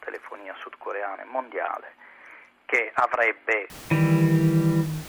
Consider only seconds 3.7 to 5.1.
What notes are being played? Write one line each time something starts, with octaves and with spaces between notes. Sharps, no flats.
D#3 E3 G3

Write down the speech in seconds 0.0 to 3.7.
telefonia sudcoreana e mondiale che avrebbe